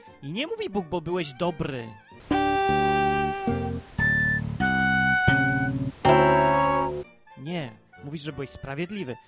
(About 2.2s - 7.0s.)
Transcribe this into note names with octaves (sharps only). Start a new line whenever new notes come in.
D1 D4 G4
D2
F2 C3 A#3
D1 A6
C2 F#5
D1 C3 C#4
D2 C4 C#4 E4 C#5 A#5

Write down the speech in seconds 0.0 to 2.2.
I nie mówi Bóg, bo byłeś dobry.